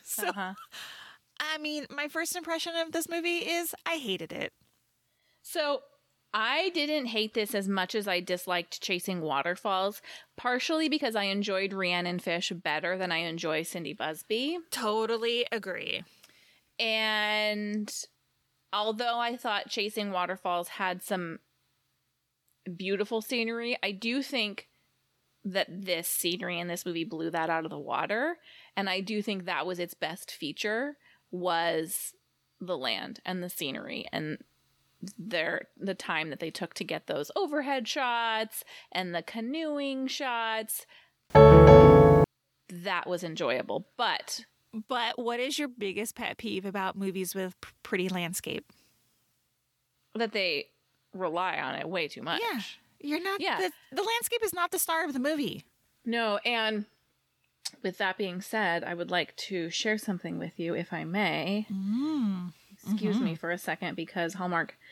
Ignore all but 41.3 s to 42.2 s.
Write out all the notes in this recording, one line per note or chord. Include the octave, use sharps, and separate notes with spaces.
D2 A4 C#5
E3
G1 A4 C#5
C#3